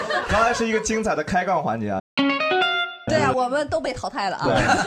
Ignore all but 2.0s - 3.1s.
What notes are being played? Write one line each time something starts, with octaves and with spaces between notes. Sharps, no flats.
C#4
C#5
D#5
F#4
F5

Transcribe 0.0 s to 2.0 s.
刚才是一个精彩的开杠环节啊。